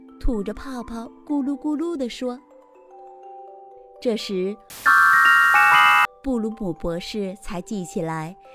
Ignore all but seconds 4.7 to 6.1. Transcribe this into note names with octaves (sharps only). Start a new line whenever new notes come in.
C#6 D6 E6 F6 G6 A6
A#6
F6 A#6 F7
G#5 D6 F#6 A#6 C#7 E7
B5 D6 D#6 C7 D#7 F#7
E7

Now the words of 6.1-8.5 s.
布鲁姆博士才记起来，